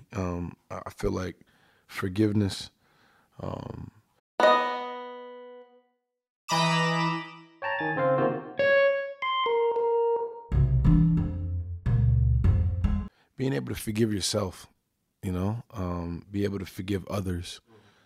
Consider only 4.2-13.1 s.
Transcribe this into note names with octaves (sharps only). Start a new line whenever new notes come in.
B3 D#5
E3 D#5 A#5 B5 D6 E7
C#5 G5 A5 A#5
D#3 G#5 A6
C#3 C4 C5 F5
C3 D#3 A#3 F4 F#4 C5
C#5
C6
A#4
A#4
B1 C3
E3 D4
F2
C#2 A#2
F2 G#2
G#3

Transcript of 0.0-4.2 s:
Um, I feel like forgiveness, um,